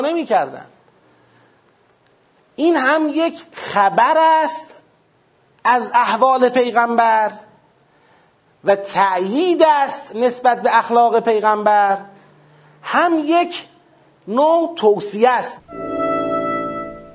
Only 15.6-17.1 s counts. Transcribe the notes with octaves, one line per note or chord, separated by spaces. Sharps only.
A1 D2 D4 E5